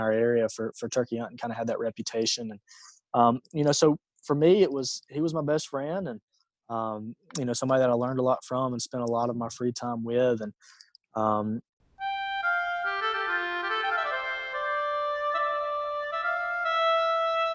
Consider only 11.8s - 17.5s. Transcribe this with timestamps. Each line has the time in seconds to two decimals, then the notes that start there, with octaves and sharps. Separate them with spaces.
12.01 G5
12.43 F5
12.86 G4
13.01 A4
13.15 G4
13.28 F4
13.63 G4
13.70 A4
13.84 G5
13.91 F5
13.98 E5
14.05 D5
14.12 C5
14.54 D5
15.34 E5
15.39 D5
16.12 E5
16.24 F5
16.65 E5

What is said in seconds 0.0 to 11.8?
our area for for turkey hunting. Kind of had that reputation, and um, you know, so for me, it was he was my best friend, and um, you know, somebody that I learned a lot from and spent a lot of my free time with, and um,